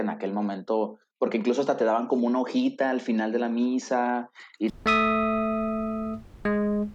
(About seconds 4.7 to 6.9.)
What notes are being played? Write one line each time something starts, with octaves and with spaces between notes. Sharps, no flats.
A3 E5 D#6
G#3